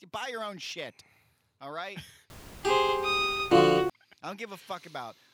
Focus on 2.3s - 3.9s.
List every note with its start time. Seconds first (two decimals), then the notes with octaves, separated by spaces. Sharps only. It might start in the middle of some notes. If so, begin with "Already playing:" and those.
2.65 G4 G#4 C5
3.04 D#6
3.52 D3 F3 F4 F#4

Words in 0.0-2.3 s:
You buy your own shit. All right?